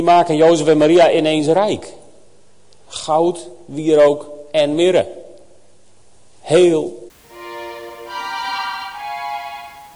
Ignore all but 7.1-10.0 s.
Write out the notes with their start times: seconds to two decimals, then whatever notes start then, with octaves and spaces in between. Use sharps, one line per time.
7.30 F4 A#4 D5
8.08 G5 A#5 B5 D6 F6 G6
8.93 F5 G#5 B5 C#6